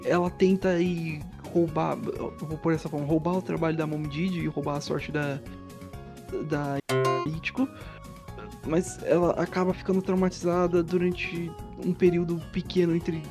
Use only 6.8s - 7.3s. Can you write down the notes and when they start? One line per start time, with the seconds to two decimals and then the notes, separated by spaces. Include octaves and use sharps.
6.89 C3
7.05 F4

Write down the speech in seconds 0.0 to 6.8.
ela tenta ir roubar, vou por essa forma, roubar o trabalho da Momdid e roubar a sorte da da